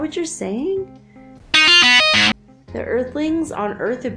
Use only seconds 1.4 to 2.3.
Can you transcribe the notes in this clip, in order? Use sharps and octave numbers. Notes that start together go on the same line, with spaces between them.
D#4
F4
B3
D#5
G#2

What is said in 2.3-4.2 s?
The Earthlings on Earth have